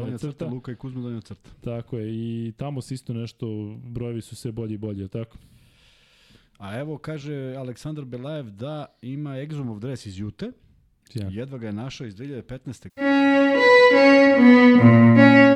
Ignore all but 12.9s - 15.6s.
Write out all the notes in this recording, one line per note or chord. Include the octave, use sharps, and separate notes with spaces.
C#4
B4
C#4
B3
A#2
C#4